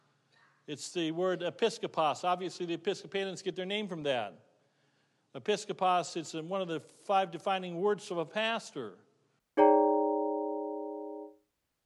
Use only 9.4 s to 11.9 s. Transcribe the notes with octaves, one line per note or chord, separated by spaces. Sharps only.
D#4 G#4 C#5 D5 G5 A#5